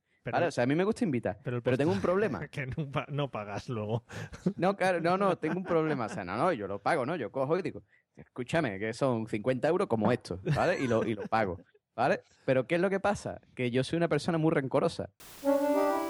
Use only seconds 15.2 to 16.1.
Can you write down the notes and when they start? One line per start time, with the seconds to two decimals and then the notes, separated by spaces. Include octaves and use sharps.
15.44 C#4 D4
15.59 D4
15.74 D#4 G4
15.88 E4